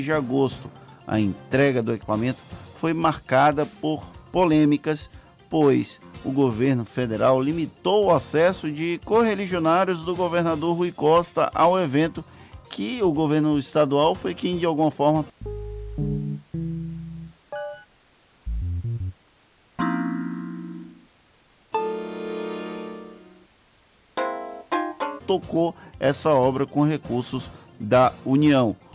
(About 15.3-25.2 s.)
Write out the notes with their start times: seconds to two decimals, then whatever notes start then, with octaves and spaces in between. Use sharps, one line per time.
15.41 G#1 G#4
15.98 D3 G#3
16.54 C#2 E3
17.52 D5 G#5 F#6
18.46 A1
18.61 F2
18.84 A#2
19.00 F#2
19.79 F3 A#3 C4 C#4 D#4 E4
21.74 F#3 A3 D#4 F4 A4 A#4 D5 A5
24.17 G#3 A#3 C4 E4
24.72 D#4 F4 G4 G#5
25.00 G#3 C#4 D4